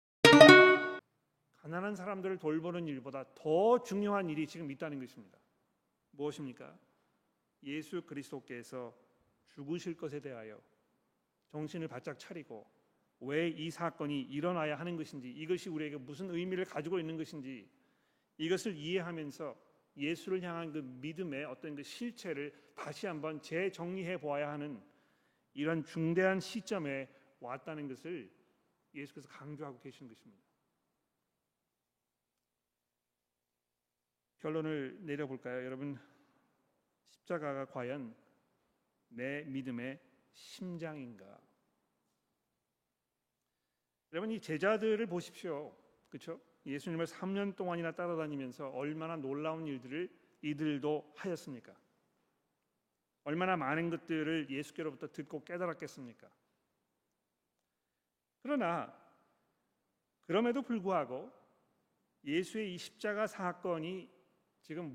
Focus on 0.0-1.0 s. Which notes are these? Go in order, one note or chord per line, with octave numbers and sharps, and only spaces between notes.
A#4
D4
D#5
F#4